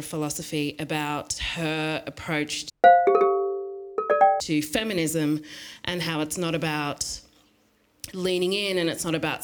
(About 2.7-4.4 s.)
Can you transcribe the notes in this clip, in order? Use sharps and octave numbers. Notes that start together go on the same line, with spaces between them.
C5 F5
G4
A4
G4
A4
A4 D5
D5 G5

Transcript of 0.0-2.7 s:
of philosophy, about her approach